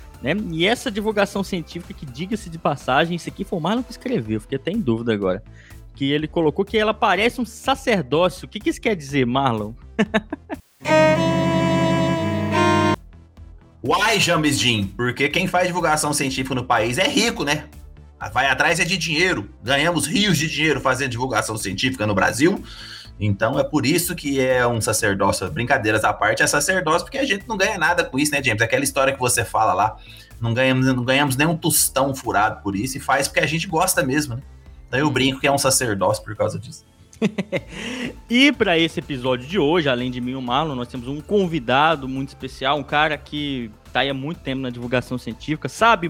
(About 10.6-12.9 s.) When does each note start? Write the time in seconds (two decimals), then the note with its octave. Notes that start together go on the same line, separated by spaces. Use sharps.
10.84 F2 C#3 F#3 D#4
11.17 E4
12.19 G2 D#3 G#3
12.52 D#4 F4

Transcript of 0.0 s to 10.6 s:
Né? E essa divulgação científica, que diga-se de passagem, isso aqui foi o Marlon que escreveu, fiquei até em dúvida agora. Que ele colocou que ela parece um sacerdócio. O que, que isso quer dizer, Marlon?